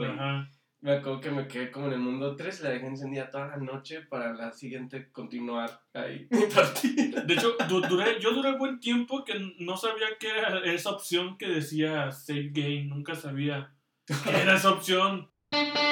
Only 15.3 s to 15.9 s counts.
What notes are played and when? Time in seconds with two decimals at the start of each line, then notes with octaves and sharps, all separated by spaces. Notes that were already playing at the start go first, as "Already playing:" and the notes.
15.53 D4
15.76 D4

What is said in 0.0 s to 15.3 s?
Ajá me acuerdo que me quedé como en el mundo 3, la dejé encendida toda la noche para la siguiente continuar ahí mi partida. De hecho, duré, yo duré buen tiempo que no sabía qué era esa opción que decía save game, nunca sabía qué era esa opción.